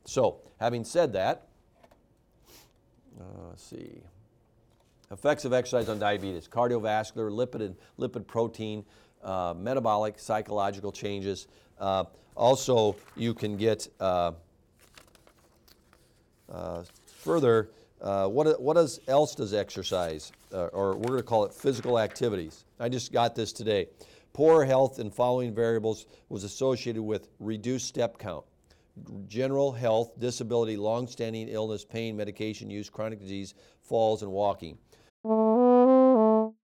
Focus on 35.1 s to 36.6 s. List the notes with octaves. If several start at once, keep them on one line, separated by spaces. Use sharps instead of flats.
A3
B3
C4
A3